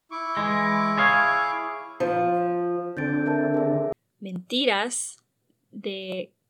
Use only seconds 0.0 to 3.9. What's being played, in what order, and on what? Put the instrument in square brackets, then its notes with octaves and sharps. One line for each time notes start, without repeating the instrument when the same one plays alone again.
[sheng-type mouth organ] E4 C#6 D6
[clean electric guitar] E3 G#3
G#4 C#5 F5
[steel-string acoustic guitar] F3
[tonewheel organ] D3 C4 D4 [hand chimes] G6 A6 D7
[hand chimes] A#4 E5 A5
G#4 E5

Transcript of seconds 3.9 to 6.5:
mentiras de